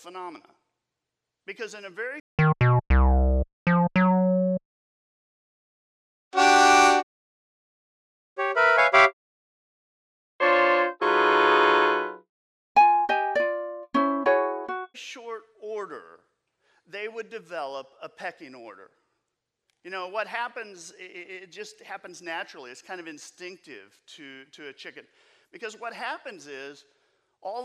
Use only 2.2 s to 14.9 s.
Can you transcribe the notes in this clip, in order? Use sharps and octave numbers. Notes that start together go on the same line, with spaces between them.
D#3
B2
C2
F3
F#3
D4 F#4 G4
G4 C#5
A#4 B4 E5 B5
B4 C#5 E5 F5 G#5 C#6
G4 C#5 E5 F5 B5 D6
D4 F4 C5 C#5
F#3 D#4 F4 G#4 A4 B4
F4 G#5
G4 D#5 G#5
F4 D5
C#4 E4 C5
E4 F#4 G#4 C#5
F#4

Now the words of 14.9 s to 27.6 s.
short order, they would develop a pecking order. You know, what happens, it just happens naturally. It's kind of instinctive to, to a chicken. Because what happens is all